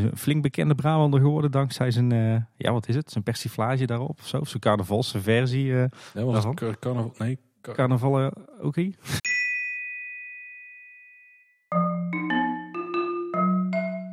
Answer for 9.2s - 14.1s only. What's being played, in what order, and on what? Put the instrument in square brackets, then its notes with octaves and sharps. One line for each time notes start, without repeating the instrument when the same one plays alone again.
[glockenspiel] B6 D#7
[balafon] F3
D#4
B3
F4
F4
F#3
E5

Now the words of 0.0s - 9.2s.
een flink bekende Brabander geworden dankzij zijn, eh, ja wat is het, zijn persiflage daarop of zo. Of zijn carnavalse versie. eh ja, was Daarvan? het car- carnaval, nee, car- carnaval ook